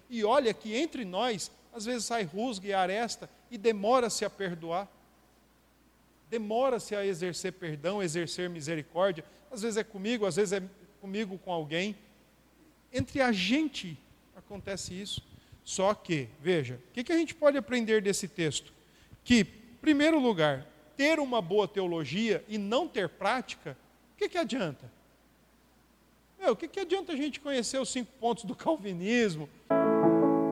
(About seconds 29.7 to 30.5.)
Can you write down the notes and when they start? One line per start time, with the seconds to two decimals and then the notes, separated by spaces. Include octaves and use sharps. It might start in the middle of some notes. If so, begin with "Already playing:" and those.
Already playing: E3 A3 C#4 E4
29.84 A3
30.03 E3
30.22 C#4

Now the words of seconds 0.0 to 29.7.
E olha que entre nós, às vezes sai rusga e aresta e demora-se a perdoar. Demora-se a exercer perdão, exercer misericórdia. Às vezes é comigo, às vezes é comigo, com alguém. Entre a gente acontece isso. Só que, veja, o que, que a gente pode aprender desse texto? Que, em primeiro lugar, ter uma boa teologia e não ter prática, o que, que adianta? Meu, o que, que adianta a gente conhecer os cinco pontos do calvinismo?